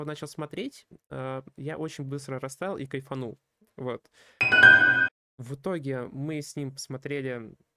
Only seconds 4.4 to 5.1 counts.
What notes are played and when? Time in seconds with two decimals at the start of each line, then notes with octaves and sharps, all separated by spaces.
4.41 D#7
4.52 F#6
4.63 G6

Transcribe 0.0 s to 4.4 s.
начал смотреть, э, я очень быстро растаял и кайфанул. Вот.